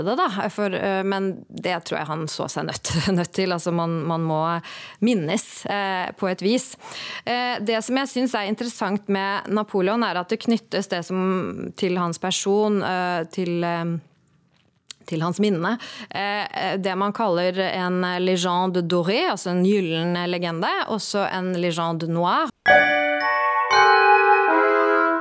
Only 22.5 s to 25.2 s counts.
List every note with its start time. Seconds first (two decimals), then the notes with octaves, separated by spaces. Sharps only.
22.66 D4 D5 F#5 G#6 B6
23.21 B4 A5 C#6 A#6
23.71 G4 A4 A#4 G#5 C6 F#6 G6 C#7
24.48 E4 G#4 C5 F6